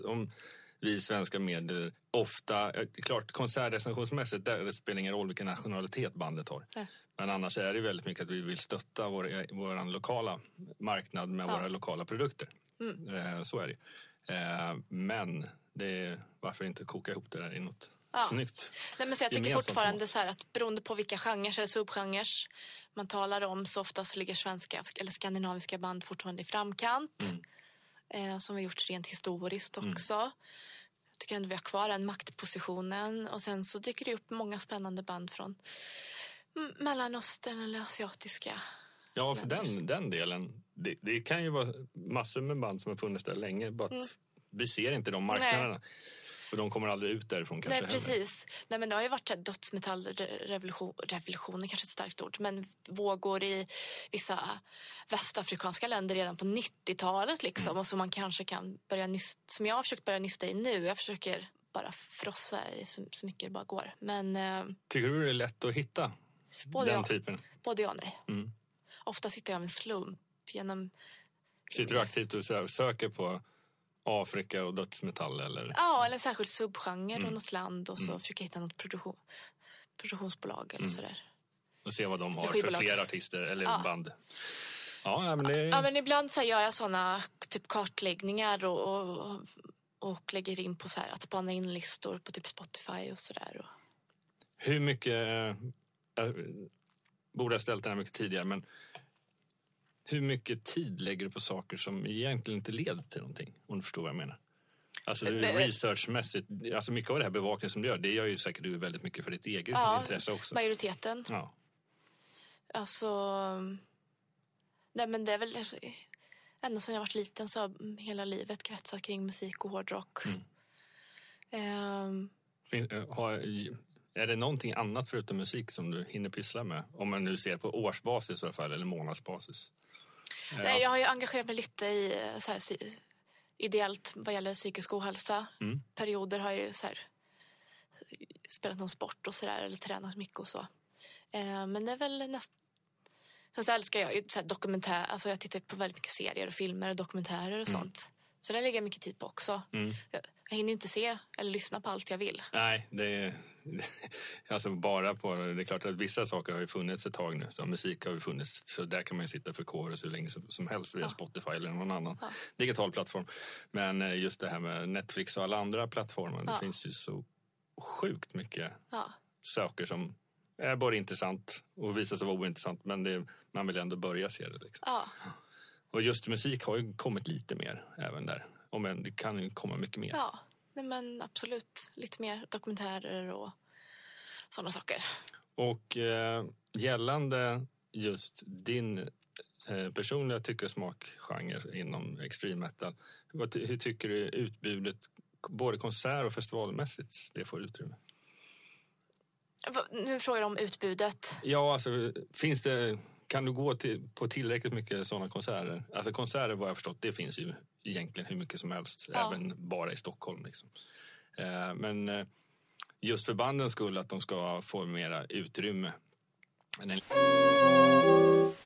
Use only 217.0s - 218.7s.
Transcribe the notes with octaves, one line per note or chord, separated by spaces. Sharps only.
C3 F3 A#3 C#4 C#5
C3 F3 C4
E3 G3 C4 G4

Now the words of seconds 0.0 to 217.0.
om vi svenska medier ofta... eh, Klart, konsertrecensionsmässigt där det spelar ingen roll vilken nationalitet bandet har. Nej. Men annars är det väldigt mycket att vi vill stötta vår, vår lokala marknad med Ja. våra lokala produkter. Mm. Eh, så är det Eh, Men det är, varför inte koka ihop det där i något Ja. snyggt? Nej, men så jag tycker fortfarande så här att beroende på vilka genrer eller subgenrer man talar om så oftast ligger svenska eller skandinaviska band fortfarande i framkant. Mm. Eh, som vi gjort rent historiskt också. Jag tycker ändå vi har kvar den maktpositionen. Och sen så dyker det upp många spännande band från Mellanöstern eller asiatiska. Ja, för den, den delen. Det, det kan ju vara massor med band som har funnits där länge. Att Mm. vi ser inte de marknaderna. Och de kommer aldrig ut därifrån kanske Nej, precis. Nej, men det har ju varit dödsmetallrevolution, revolution är kanske ett starkt ord, men vågor i vissa västafrikanska länder redan på 90-talet liksom. Mm. Och som man kanske kan börja nysta, som jag har försökt börja nysta i nu. Jag försöker bara frossa i så, så mycket det bara går. Men eh, Tycker du det är lätt att hitta Både den ja. typen? både ja och nej. Mm. Ofta sitter jag av en slump genom Sitter du aktivt och söker på Afrika och dödsmetall eller? Ja, eller särskilt subgenre Mm. och något land och så försöker jag hitta något produktion, produktionsbolag eller sådär. Och se vad de har för fler artister eller Ja. band. Ja, men det Ja, men ibland så gör jag såna typ kartläggningar och, och, och lägger in på så här att spana in listor på typ Spotify och sådär. Och... Hur mycket... Jag borde ha ställt den här mycket tidigare, men hur mycket tid lägger du på saker som egentligen inte leder till någonting? Om du förstår vad jag menar. Alltså researchmässigt, alltså mycket av det här bevakningen som du gör, det gör ju säkert du väldigt mycket för ditt eget Ja, intresse också. Majoriteten. Ja. Alltså... Nej, men det är väl... Ända sedan jag var liten så har hela livet kretsat kring musik och hårdrock. Fin- eh, har- Är det någonting annat förutom musik som du hinner pyssla med? Om man nu ser på årsbasis i alla fall, eller månadsbasis. Nej, jag har ju engagerat mig lite i så här, ideellt vad gäller psykisk ohälsa. Mm. Perioder har jag ju så här, spelat någon sport och sådär eller tränat mycket och så. Eh, men det är väl nästan Sen så älskar jag ju så här dokumentär, alltså jag tittar på väldigt mycket serier och filmer och dokumentärer och sånt. Så det lägger jag mycket tid på också. Jag, jag hinner inte se eller lyssna på allt jag vill. Nej, det är... Alltså bara på... Det är klart att vissa saker har ju funnits ett tag nu. Så musik har ju funnits. Så där kan man ju sitta för kårer hur länge som, helst via Spotify eller någon annan digital plattform. Men eh, just det här med Netflix och alla andra plattformar. Det finns ju så sjukt mycket Ja. saker som är både intressant och visar sig vara ointressant. Men det, man vill ändå börja se det. Liksom. Ja. Och just musik har ju kommit lite mer även där. Om än det kan ju komma mycket mer. Ja, nej men absolut. Lite mer dokumentärer och sådana saker. Och eh, gällande just din eh, personliga tycke och smakgenre inom extreme metal. Vad, hur tycker du utbudet, både konsert och festivalmässigt, det får utrymme? Nu frågar du om utbudet. Ja, alltså finns det... Kan du gå till, på tillräckligt mycket sådana konserter? Alltså konserter vad jag förstått, det finns ju egentligen hur mycket som helst. Ja. Även bara i Stockholm. Liksom. Eh, men eh, just för bandens skull att de ska få mera utrymme. En